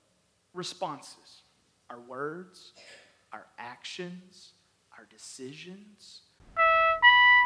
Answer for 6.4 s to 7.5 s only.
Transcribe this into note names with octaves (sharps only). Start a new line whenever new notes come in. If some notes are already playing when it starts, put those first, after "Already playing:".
E5
B5